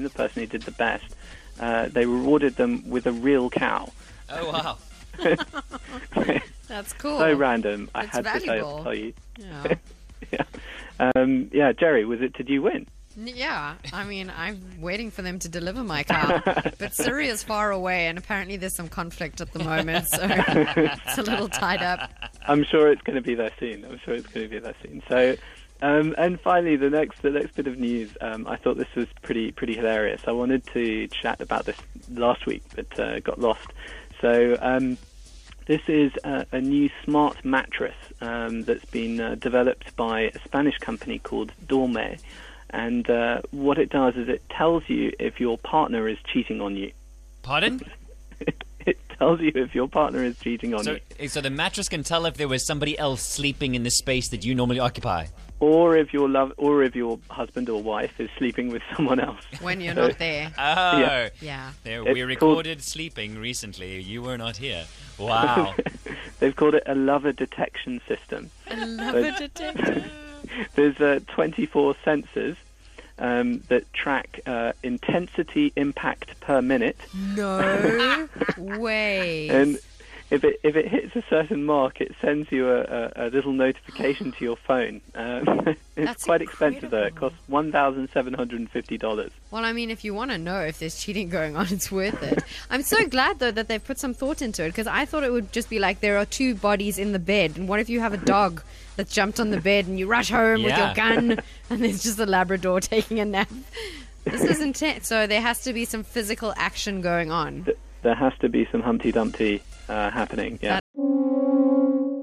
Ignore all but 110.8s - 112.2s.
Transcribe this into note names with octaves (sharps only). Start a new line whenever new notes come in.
C4 C#4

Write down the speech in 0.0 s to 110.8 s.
the person who did the best, uh, they rewarded them with a real cow. Oh wow. That's cool. So random. I It's had to valuable. tell, tell you. Yeah. yeah. Um, yeah, Jerry, was it? Did you win? Yeah, I mean, I'm waiting for them to deliver my car, but Siri is far away, and apparently there's some conflict at the moment, so it's a little tied up. I'm sure it's going to be there soon. I'm sure it's going to be there soon. So, um, and finally, the next the next bit of news. Um, I thought this was pretty pretty hilarious. I wanted to chat about this last week, but uh, got lost. So. Um, this is a, a new smart mattress um, that's been uh, developed by a Spanish company called Dorme. And uh, what it does is it tells you if your partner is cheating on you. Pardon? it tells you if your partner is cheating on So, you. so the mattress can tell if there was somebody else sleeping in the space that you normally occupy. Or if your love, or if your husband or wife is sleeping with someone else. When you're So- not there. Oh, Yeah. Yeah. there It's we called- recorded sleeping recently. You were not here. Wow. They've called it a lover detection system. I love it. detective. There's uh, 24 sensors um, that track uh, intensity impact per minute. No way. And if it if it hits a certain mark, it sends you a, a, a little notification to your phone. Um, it's That's quite expensive though. It costs one thousand seven hundred and fifty dollars. Well, I mean, if you want to know if there's cheating going on, it's worth it. I'm so glad, though, that they've put some thought into it because I thought it would just be like there are two bodies in the bed. And what if you have a dog that's jumped on the bed and you rush home with your gun and there's just a Labrador taking a nap? This is intense. So there has to be some physical action going on. There has to be some Humpty Dumpty happening. Yeah.